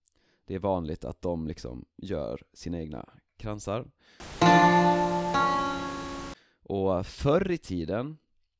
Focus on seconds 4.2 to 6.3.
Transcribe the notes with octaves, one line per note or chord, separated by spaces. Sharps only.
F3 D4
C#4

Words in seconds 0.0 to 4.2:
det är vanligt att de liksom gör sina egna kransar.